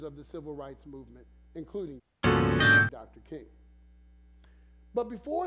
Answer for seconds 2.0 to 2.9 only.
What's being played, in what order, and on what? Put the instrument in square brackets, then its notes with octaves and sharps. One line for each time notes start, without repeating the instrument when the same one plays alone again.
[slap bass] C#2 G2 [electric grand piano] A#2 F#4 A4 [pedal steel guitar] F3 B3 C#4
[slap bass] G#2 B2 D3 [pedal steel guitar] C#4 D4 D#5 [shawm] G5